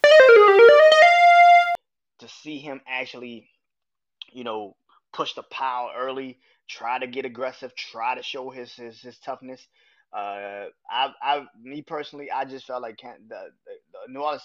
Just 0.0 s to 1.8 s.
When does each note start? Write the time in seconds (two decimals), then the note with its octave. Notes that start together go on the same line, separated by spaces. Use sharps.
0.04 D5
0.11 D#5
0.20 C5
0.29 A#4
0.36 G#4
0.48 G4
0.59 A#4
0.69 D5
0.80 D#5
0.92 D#5
1.02 F5